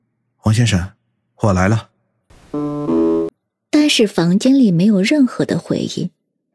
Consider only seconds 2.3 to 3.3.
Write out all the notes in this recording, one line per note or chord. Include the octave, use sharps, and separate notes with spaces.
D3
E2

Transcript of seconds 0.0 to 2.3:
：“王先生，我来了。”